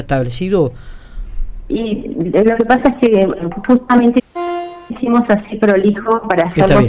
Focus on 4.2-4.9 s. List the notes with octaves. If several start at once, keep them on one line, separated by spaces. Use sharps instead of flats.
F4